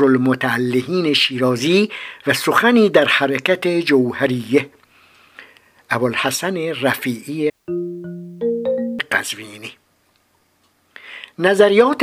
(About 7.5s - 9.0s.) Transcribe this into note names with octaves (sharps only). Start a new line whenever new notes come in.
F3 F4
F3
A#3 A#4
C5
A#3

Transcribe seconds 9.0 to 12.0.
قزوینی. نظریات